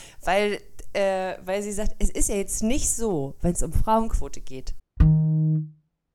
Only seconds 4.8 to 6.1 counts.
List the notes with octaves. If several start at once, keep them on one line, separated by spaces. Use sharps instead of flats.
D#3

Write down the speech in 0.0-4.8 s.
weil, äh, weil sie sagt, es ist ja jetzt nicht so, wenn es um Frauenquote geht,